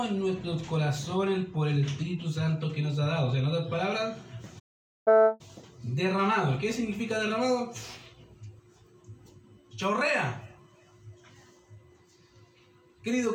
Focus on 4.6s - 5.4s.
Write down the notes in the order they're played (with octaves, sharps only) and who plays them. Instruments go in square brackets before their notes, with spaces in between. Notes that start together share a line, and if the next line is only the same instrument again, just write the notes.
[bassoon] A3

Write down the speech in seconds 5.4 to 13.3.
derramado. ¿Qué significa derramado? Chorrea. Querido,